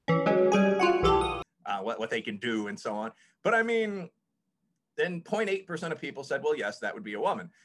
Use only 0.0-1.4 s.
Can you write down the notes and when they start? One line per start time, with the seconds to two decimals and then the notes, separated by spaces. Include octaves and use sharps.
0.08 E3 C#4
0.26 F#3 G#3 C#4
0.52 G3 G#4 G#5
0.79 F4 F#4 F#5
1.03 B1 E3 G4 A4
1.21 D#6